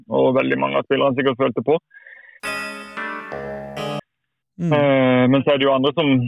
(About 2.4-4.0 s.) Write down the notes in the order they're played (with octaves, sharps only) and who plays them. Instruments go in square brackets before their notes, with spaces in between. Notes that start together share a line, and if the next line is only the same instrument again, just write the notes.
[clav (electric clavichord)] G#3 C#4 [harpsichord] D#5 A5 D#6
[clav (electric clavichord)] G3 A3 D4
C#2
[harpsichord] D3 G#3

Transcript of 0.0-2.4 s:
og veldig mange av spillerne sikkert følte på.